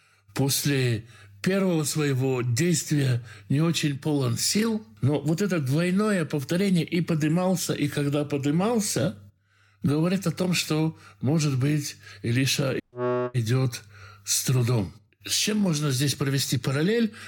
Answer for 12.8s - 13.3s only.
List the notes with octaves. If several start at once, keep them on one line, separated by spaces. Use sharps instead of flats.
B2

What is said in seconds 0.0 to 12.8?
после первого своего действия не очень полон сил, но вот это двойное повторение и подымался, и когда подымался, говорит о том, что, может быть, Илиша